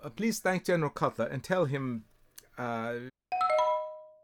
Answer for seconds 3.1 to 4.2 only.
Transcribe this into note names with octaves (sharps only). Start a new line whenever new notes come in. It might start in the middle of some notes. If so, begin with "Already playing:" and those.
F#5
E6
D#5
B5